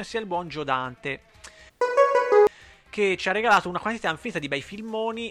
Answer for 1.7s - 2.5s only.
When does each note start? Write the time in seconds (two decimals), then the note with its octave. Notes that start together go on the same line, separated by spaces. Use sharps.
1.81 B4
1.97 C#5
2.15 B4
2.32 G#4